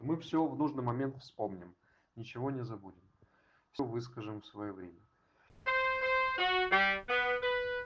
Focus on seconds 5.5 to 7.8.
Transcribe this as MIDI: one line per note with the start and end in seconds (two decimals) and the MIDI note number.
5.67 5.98 72
6.01 6.33 72
6.38 6.64 66
6.71 6.94 55
7.09 7.36 59
7.42 7.79 71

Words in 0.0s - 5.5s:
Мы все в нужный момент вспомним, ничего не забудем. Все выскажем в свое время.